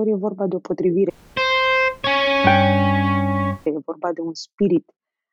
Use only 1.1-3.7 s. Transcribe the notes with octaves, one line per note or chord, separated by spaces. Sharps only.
C5
C#4 C#5
G2 G5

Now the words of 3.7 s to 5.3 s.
e vorba de un spirit